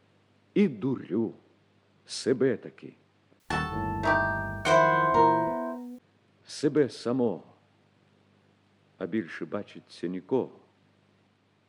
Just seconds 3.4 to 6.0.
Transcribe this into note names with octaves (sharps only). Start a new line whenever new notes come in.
D#1 D#2 F#4 A4 A5
G1 D#2 A2
A3 D#4 G4
F2 D#3 F#3 E4 C5 F#5
A#2 E3 A#4
B3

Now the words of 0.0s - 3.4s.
і дурю себе таки,